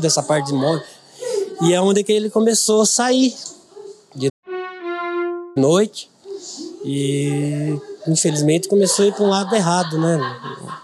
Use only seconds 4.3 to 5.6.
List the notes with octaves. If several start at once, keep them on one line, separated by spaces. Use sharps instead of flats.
F#4
F4